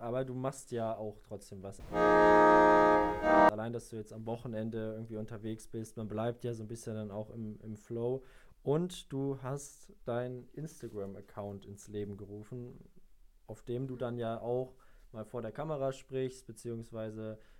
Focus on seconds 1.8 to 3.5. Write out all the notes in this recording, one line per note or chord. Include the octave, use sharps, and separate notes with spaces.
F3 A#3 D#4 G#4
E3 G3 A#3 D#4